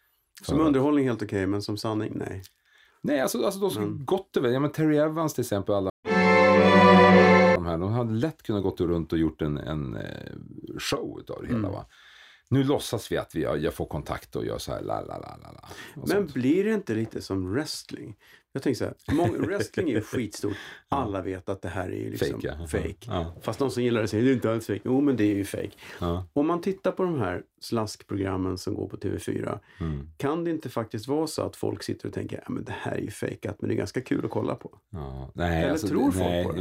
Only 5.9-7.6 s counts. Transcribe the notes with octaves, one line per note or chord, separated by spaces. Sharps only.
G2 F#3 A4 C5
B4 D5
A4 C5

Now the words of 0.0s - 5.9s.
Som underhållning helt okej, men som sanning, nej. Nej, alltså, alltså de skulle gott och väl, ja men Terry Evans till exempel, alla